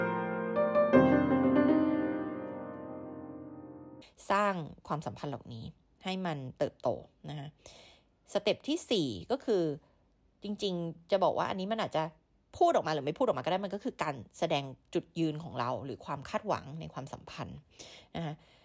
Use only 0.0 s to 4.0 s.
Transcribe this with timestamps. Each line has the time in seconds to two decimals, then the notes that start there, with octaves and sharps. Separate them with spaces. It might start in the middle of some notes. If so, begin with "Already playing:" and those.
Already playing: A2 F3 A#4 C5
0.56 D5
0.75 D5
0.93 F2 C3 D#3 G3 C5
1.12 D4
1.30 C4
1.43 C4
1.56 D4
1.68 D#4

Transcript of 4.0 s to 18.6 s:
สร้างความสัมพันธ์เหล่านี้ให้มันเติบโตนะคะ สเต็ปที่ 4 ก็คือ จริง ๆ จะบอกว่าอันนี้มันอาจจะพูดออกมาหรือไม่พูดออกมาก็ได้มันก็คือการแสดงจุดยืนของเรา หรือความคาดหวังในความสัมพันธ์นะคะ